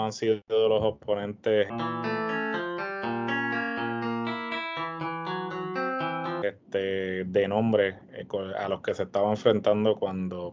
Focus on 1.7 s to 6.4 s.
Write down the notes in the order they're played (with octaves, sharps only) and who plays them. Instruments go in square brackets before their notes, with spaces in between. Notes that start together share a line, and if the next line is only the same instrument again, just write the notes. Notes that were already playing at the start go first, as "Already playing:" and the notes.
Already playing: [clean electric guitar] A#2
E3
A3
C#4
F3
G3
A#2
C#4
A#3
A#2
A#3
E4
E4
E3
E3
F#3
F#3
C4
E3
F3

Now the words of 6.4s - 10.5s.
este, de nombre eh, a los que se estaba enfrentando cuando